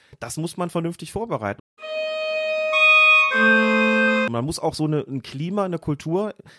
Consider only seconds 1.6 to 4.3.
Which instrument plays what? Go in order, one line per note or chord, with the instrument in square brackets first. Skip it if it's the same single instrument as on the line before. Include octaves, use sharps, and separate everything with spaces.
[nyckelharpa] D#5
[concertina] C#6 D#6
[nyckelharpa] A3 D#6 [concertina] C5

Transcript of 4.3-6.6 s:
Und man muss auch so eine, ein Klima, eine Kultur